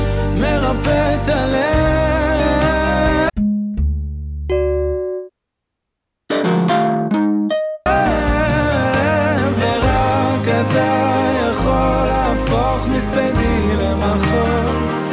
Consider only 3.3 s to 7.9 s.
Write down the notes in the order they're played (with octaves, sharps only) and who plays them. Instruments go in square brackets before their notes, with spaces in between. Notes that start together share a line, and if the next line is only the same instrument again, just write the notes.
[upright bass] G#3
D2
[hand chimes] F#4 D5
[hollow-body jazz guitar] D4 G4 A4 B4 D5 D#5
D2 F3 G#3 F#4 A#4
D#3 A3 F4 G4 F5 C6
G#3 D#4
D#5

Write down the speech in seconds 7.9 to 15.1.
ורק אתה יכול להפוך מספדי למחול,